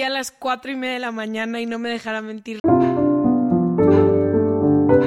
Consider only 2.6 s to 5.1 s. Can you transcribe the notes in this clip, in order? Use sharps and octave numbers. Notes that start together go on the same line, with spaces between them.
E4
C3 F4
D4
B3
F3
G2 A4
G4
A4
D4
A3
D3
C3 B4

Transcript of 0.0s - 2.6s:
a las cuatro y media de la mañana y no me dejara mentir